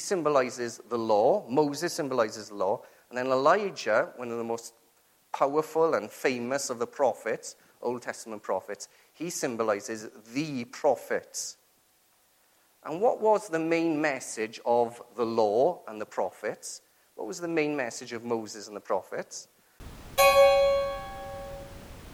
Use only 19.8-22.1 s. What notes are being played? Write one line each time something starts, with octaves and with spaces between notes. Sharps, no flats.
C#5 G5 G#5